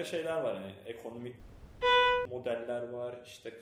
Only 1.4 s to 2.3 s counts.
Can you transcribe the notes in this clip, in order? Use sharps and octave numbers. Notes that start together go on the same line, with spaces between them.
B4